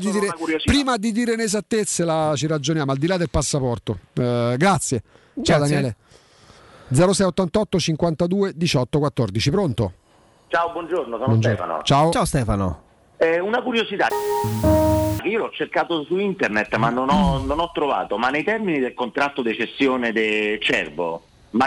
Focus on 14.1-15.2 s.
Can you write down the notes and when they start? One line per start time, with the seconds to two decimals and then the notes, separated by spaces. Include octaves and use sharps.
14.11 G#4 A#5
14.44 A2
14.63 E2 G#2 D#4